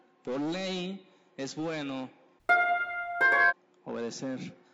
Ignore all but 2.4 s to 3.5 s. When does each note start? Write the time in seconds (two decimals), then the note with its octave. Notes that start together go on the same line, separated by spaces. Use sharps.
2.49 F5
3.21 C5
3.32 C#5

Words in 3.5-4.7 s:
obedecer